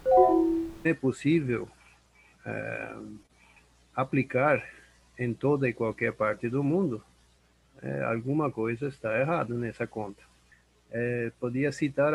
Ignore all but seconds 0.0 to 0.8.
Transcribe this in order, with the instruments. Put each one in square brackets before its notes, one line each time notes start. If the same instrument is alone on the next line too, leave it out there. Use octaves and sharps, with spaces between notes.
[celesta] C5
F#5
F#4
E5
E4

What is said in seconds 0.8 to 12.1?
é possível é, aplicar em toda e qualquer parte do mundo, é, alguma coisa está errada nessa conta. É, podia citar